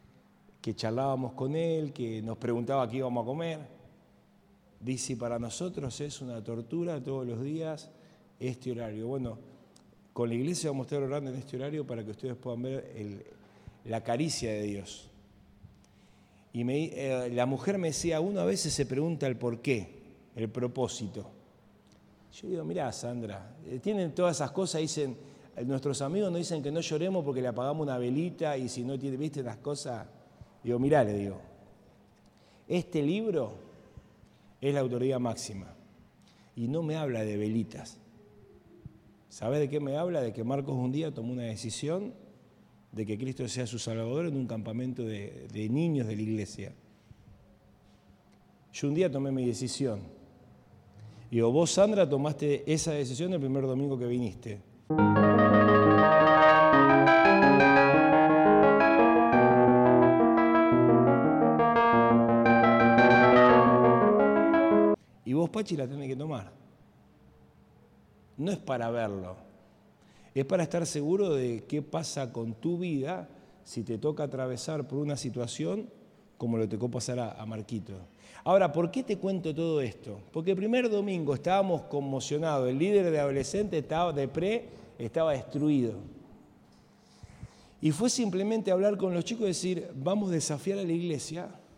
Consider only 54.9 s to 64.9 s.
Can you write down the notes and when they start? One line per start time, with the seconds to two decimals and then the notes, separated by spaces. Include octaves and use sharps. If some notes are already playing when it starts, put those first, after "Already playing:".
Already playing: D#3
54.98 G#2 A#4
55.16 G#2 C#5
55.23 D#5
55.30 C#5
55.33 A#3 D#5
55.45 C#5
55.51 G#2 D#5
55.61 C#5
55.68 G#3 D#5
55.75 C#5
55.82 D#5
55.86 D#3 C#5
55.98 D#5
56.03 D#4 C#5
56.12 D#5
56.20 D#3 C#5
56.27 D#5
56.35 D#4 C#5
56.42 D#5
56.48 C#5
56.55 D#4
56.73 C#3 D#5
56.89 E4 G5
57.07 E4 G5
57.25 G3 G#5
57.42 C#3 G#5
57.60 C#3 G5
57.76 C#4 G#5
57.94 D#3
58.12 D#3
58.29 D#3
58.46 G#3
58.63 C#4
58.80 E4 G#5
58.99 A#3
59.16 A#3
59.32 B2 G5
59.51 B2
59.67 B2
59.85 E4
60.02 E4
60.20 A#3
60.37 E4 E5
60.55 E4
60.72 B2
60.89 A#3
61.07 C#4
61.24 D#3
61.41 A#3
61.59 A#3
61.76 A#3
61.93 A#2
62.10 A#2
62.28 A#2
62.45 A#2 G5
62.63 A#2 E5
62.80 A#2 G5
62.98 B2 G5
63.10 B2 G5
63.23 E5
63.32 B2 D#5
63.49 A#3 C#5
63.66 B2
63.84 A#3
64.01 G#3
64.19 C#4
64.36 E4
64.54 E4
64.71 G#3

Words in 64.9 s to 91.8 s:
Y vos, Pachi, la tenés que tomar. No es para verlo. Es para estar seguro de qué pasa con tu vida si te toca atravesar por una situación como lo tocó pasar a, Marquito. Ahora, ¿por qué te cuento todo esto? Porque el primer domingo estábamos conmocionados, el líder de adolescente estaba de pre, estaba destruido. Y fue simplemente hablar con los chicos y decir, vamos a desafiar a la iglesia,